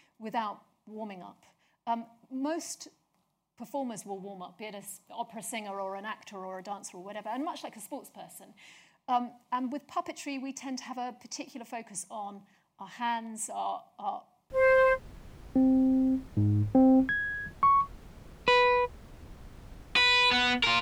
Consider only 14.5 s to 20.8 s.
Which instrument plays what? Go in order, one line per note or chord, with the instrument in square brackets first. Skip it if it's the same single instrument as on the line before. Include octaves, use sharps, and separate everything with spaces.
[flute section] C5
[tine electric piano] C4
G#2
C4
G#6
C#6
[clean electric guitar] B4
[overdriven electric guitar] B4
B3
F4 A#4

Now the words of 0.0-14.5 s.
without warming up. Um, most performers will warm up, be it an opera singer or an actor or a dancer or whatever, and much like a sports person. Um, and with puppetry, we tend to have a particular focus on our hands, our, our